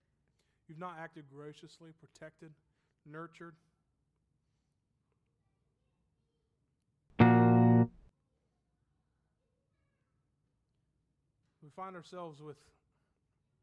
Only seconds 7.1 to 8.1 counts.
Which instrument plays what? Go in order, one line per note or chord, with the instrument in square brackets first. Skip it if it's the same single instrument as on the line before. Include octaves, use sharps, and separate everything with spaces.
[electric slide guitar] A#2 F3 A#3 F#4